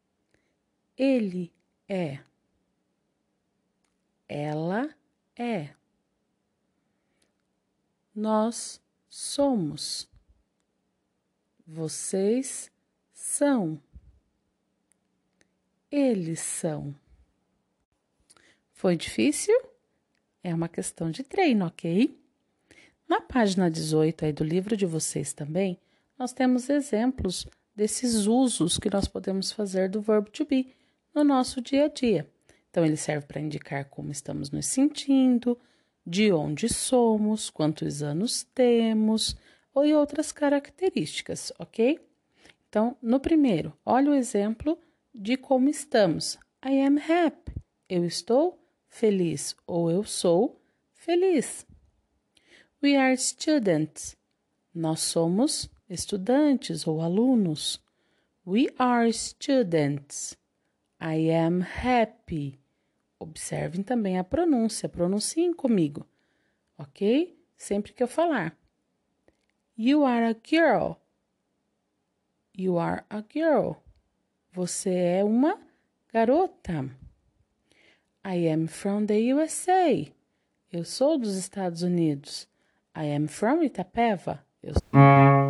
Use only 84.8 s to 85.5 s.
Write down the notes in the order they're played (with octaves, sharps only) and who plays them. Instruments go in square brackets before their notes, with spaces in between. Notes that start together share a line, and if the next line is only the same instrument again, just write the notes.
[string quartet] C#3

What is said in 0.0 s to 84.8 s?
Ele é. Ela é. Nós somos. Vocês são. Eles são. Foi difícil? É uma questão de treino, ok? Na página 18 aí do livro de vocês também, nós temos exemplos desses usos que nós podemos fazer do verbo to be no nosso dia a dia. Então, ele serve para indicar como estamos nos sentindo, de onde somos, quantos anos temos ou outras características, ok? Então, no primeiro, olha o exemplo de como estamos. I am happy. Eu estou feliz ou eu sou feliz. We are students. Nós somos estudantes ou alunos. We are students. I am happy. Observem também a pronúncia, pronunciem comigo, ok? Sempre que eu falar. You are a girl. You are a girl. Você é uma garota. I am from the USA. Eu sou dos Estados Unidos. I am from Itapeva. Eu